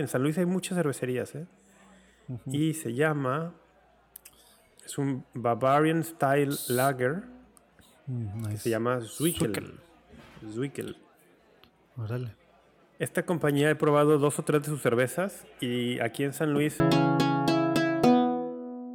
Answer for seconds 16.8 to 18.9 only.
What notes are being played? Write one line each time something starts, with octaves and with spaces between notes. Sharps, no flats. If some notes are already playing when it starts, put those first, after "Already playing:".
Already playing: C#3 E3 E4
C#4
C#4
E4
E4
B3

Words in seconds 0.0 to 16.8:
En San Luis hay muchas cervecerías, ¿eh? Y se llama. Es un Bavarian Style Lager. Mm, nice. Se llama Zwickel. Zwickel. Órale. Esta compañía he probado dos o tres de sus cervezas y aquí en San Luis